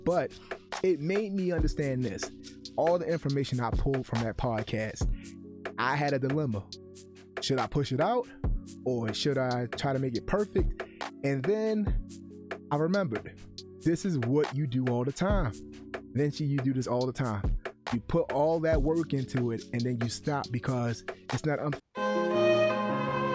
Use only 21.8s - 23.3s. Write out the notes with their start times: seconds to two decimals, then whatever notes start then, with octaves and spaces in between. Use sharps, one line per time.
21.97 G#3 C5
22.15 F3
22.34 A#2 D#5
22.53 A#2
22.70 G#3 C5
22.89 C#3
23.08 C#2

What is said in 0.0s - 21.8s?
But it made me understand this. All the information I pulled from that podcast I had a dilemma. Should I push it out or should I try to make it perfect? And then I remembered this is what you do all the time. Vinci, you do this all the time. You put all that work into it and then you stop because it's not up